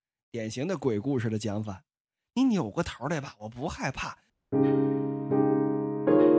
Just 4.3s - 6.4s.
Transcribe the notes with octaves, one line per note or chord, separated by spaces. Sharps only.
C#3 G#3 D#4 G4
C#3 G#3 D#4 G4
D#3 A#3 F4 G#4 C#5